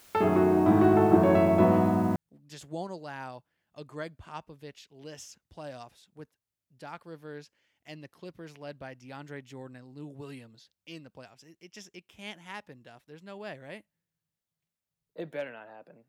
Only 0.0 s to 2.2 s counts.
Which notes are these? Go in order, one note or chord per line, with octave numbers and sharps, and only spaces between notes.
A4
F#2 D#3 A3 G#4
F#4
D#4
G#2 D#3 A3 E4
F#4
A4
F#2 E3 A3
C#5
E5
E5
G#2 F#3 B3 E5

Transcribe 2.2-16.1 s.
just won't allow a Gregg Popovich list playoffs with Doc Rivers and the Clippers led by DeAndre Jordan and Lou Williams in the playoffs. It, it just it can't happen, Duff. There's no way, right? It better not happen.